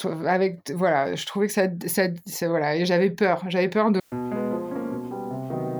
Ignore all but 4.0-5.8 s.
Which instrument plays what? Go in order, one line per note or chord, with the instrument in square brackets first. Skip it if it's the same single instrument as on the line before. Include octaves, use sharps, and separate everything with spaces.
[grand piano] B2
G#3 B3
F3
A#3 C#4
B2
G3 B3
C3
D#3 F#3 B3 D#4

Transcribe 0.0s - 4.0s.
avec voilà, je trouvais que ça, ça, ça voilà, et j'avais peur, j'avais peur de